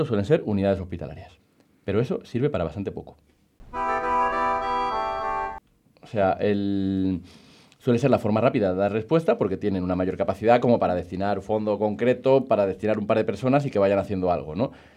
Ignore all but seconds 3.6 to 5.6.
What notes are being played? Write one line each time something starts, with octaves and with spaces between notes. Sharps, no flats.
B3 E4 G4 B4
A4
B3 E4 G4 B4
C#5
B3 E4 G4 D5
B3 E4 G4 E5
A3 D4 G4
A3 D4 G4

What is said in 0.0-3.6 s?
suelen ser unidades hospitalarias. Pero eso sirve para bastante poco.